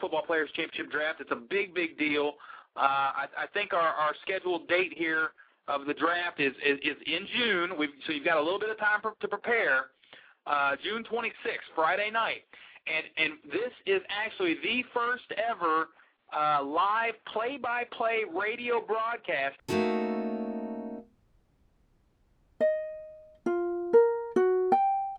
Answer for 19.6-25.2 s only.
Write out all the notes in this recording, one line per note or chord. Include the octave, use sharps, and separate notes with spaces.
A3 A#3 C#4 D#4 F#4 A4
D#5
F4
A#4
F#4
G5